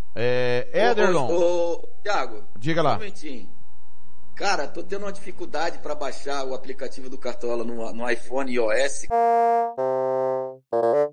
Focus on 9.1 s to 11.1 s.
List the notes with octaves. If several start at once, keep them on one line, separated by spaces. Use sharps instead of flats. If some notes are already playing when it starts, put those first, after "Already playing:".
Already playing: A#3
C3
A#2
A#2
D3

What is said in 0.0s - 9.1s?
É, Ederlon. Ô, ô, Thiago. Diga lá. Um momentinho. Cara, tô tendo uma dificuldade para baixar o aplicativo do Cartola no, no iPhone iOS.